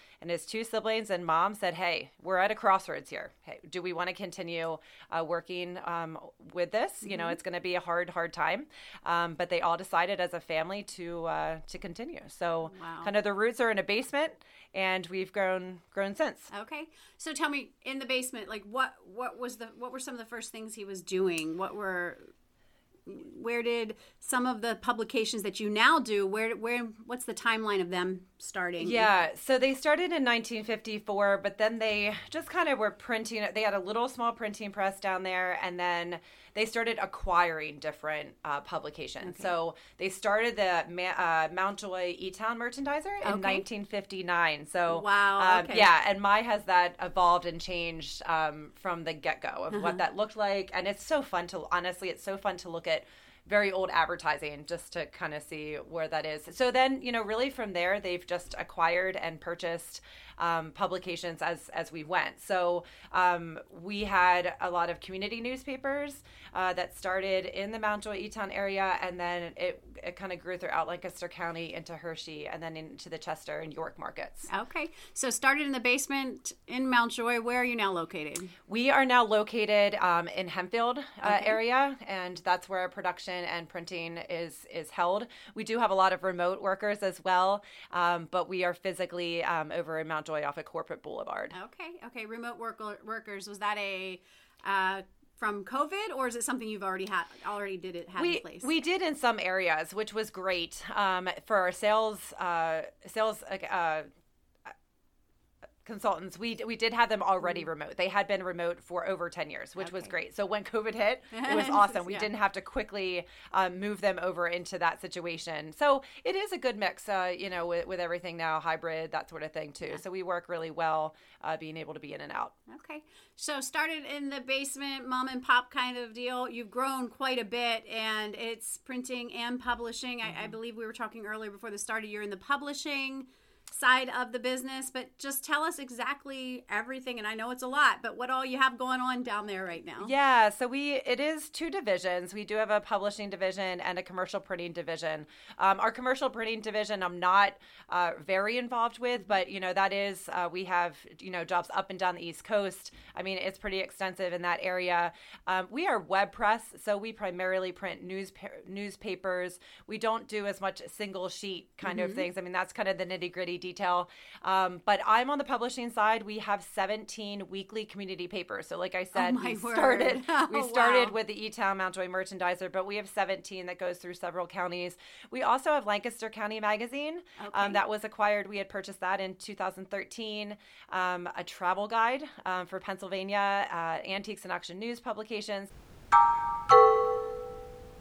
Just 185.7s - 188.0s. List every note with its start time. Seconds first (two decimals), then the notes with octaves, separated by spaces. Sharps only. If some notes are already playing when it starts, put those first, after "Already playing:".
186.12 G#5 A#5 D6 E6 G6
186.69 A4 B4 G5 C#6 E6